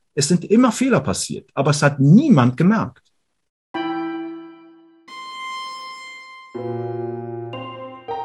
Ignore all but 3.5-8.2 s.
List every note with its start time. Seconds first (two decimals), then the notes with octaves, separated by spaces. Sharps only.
3.74 E4 G5 B5
5.08 C6
6.55 A#2 F#4 B4
7.53 C4 C6 F7
8.08 A#4 G5 A#5